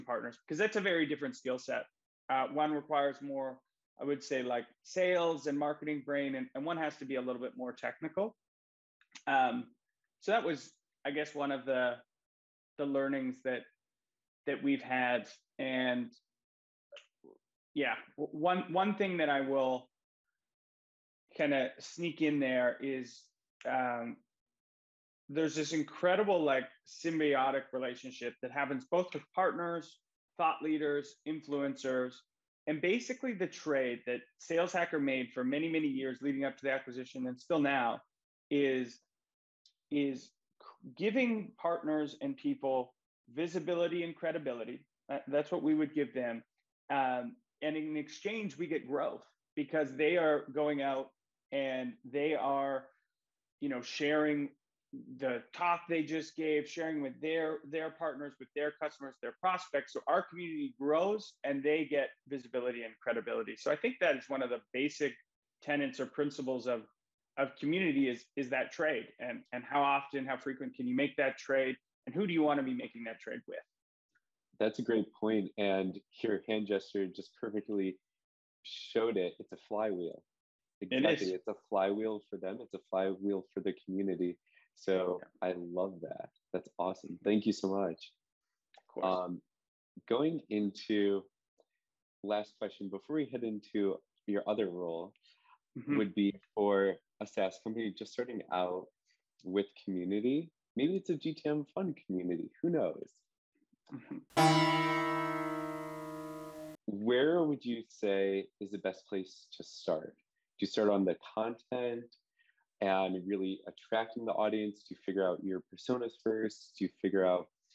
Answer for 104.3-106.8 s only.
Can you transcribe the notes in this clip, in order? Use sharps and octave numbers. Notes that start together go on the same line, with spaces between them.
D#3 E4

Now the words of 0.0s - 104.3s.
partners? Because that's a very different skill set. Uh, one requires more i would say like sales and marketing brain and, and one has to be a little bit more technical. Um, so that was i guess one of the the learnings that that we've had. And yeah one one thing that i will kind of sneak in there is um, there's this incredible like symbiotic relationship that happens both with partners thought leaders influencers and basically the trade that sales hacker made for many many years leading up to the acquisition and still now is is giving partners and people visibility and credibility. Uh, that's what we would give them. Um, and in exchange, we get growth because they are going out and they are, you know, sharing the talk they just gave, sharing with their their partners, with their customers, their prospects. So our community grows and they get visibility and credibility. So I think that is one of the basic tenets or principles of of community is is that trade and and how often how frequent can you make that trade and who do you want to be making that trade with that's a great point and your hand gesture just perfectly showed it it's a flywheel exactly it it's a flywheel for them it's a flywheel for the community So yeah. I love that. That's awesome. Thank you so much. Of course. Um, going into last question before we head into your other role mm-hmm. would be for a SaaS company just starting out with community. Maybe it's a GTM fund community. Who knows? Mm-hmm.